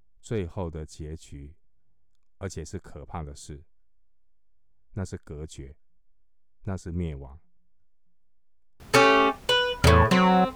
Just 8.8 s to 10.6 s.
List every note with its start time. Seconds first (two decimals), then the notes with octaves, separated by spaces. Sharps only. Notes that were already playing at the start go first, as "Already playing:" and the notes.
8.94 A3 C#4 G4
9.49 B4
9.84 E2 A2 C#3
10.11 F#3 C4